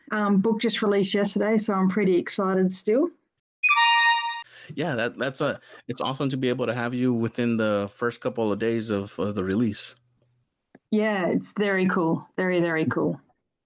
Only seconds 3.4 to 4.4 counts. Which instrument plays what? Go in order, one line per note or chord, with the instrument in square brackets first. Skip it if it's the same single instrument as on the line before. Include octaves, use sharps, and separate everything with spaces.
[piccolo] D#7
D6
A#5